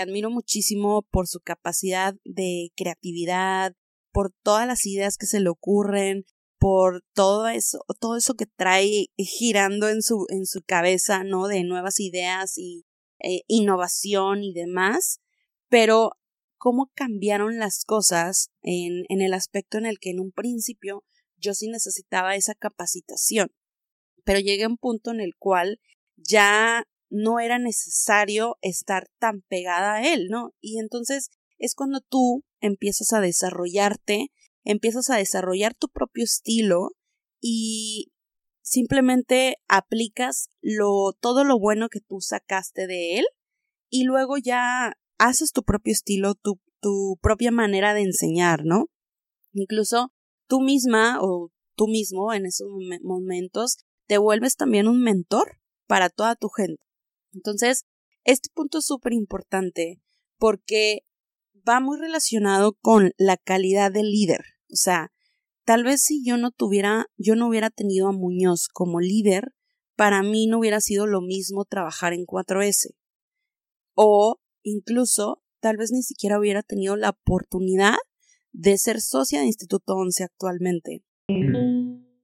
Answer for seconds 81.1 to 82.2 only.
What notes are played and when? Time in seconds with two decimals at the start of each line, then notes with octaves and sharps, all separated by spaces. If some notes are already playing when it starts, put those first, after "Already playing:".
81.29 G3
81.35 F#3
81.42 C#3
81.48 B2
81.54 B3